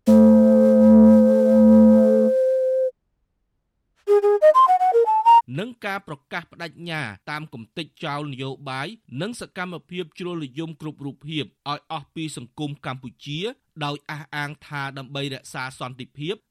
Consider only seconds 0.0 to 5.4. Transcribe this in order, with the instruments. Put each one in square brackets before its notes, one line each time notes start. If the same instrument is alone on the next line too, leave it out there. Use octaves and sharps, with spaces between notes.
[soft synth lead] A3 [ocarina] C5
[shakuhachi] G#4
G#4
D#5
C6
F#5
F#5
A#4
A5
A#5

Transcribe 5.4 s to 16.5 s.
និងការប្រកាសបដិញ្ញាតាមគំតិចចោលនយោបាយនិងសកម្មភាពជ្រុលនិយមគ្រប់រូបភាពឲ្យអស់ពីសង្គមកម្ពុជាដោយអះអាងថាដើម្បីរក្សាសន្តិភាព